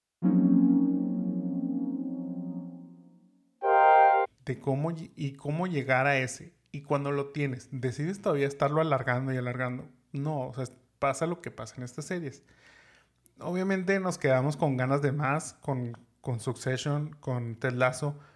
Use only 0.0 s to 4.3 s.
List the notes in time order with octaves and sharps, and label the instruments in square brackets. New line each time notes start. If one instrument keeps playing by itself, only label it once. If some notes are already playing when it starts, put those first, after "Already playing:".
[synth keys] F3 F#3 A#3 C4 C#4 D#4
[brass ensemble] G4 A#4 C5 D#5 F5 G5